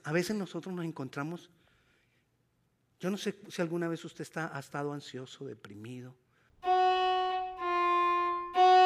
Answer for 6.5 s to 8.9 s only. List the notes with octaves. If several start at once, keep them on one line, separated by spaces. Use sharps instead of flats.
F#4
F4
F#4